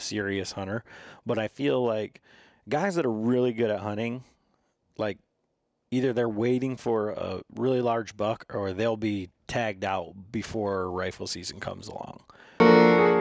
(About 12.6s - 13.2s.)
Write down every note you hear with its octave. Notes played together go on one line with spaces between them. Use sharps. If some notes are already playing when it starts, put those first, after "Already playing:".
Already playing: F3 A#3 D4 F#4 A4 A#4
G#4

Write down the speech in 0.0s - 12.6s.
serious hunter, but I feel like guys that are really good at hunting, like either they're waiting for a really large buck or they'll be tagged out before rifle season comes along.